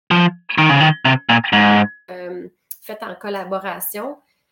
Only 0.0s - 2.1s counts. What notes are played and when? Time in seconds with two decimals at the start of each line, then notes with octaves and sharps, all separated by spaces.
0.11 F3
0.58 D#3
0.69 C#3
0.80 D#3
1.05 C3
1.29 A#2
1.53 G#2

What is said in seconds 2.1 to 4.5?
euh, fait en collaboration.